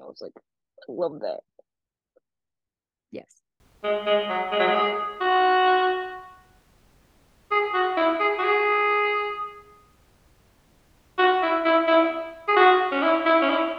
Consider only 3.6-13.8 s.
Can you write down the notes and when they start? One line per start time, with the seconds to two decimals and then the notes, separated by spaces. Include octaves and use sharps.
3.84 G#3
4.06 G#3
4.29 F#3
4.52 G#3
4.59 F#3
4.67 G#3
4.75 G#4
5.21 F#4
7.51 G#4
7.74 F#4
7.97 E4
8.20 G#4
8.39 F#4
8.44 G#4
11.18 F#4
11.43 E4
11.65 E4
11.87 E4
12.48 G#4
12.57 F#4
12.92 C#4
13.02 E4
13.26 E4
13.42 C#4
13.49 E4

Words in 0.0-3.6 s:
I was like, I love that. Yes,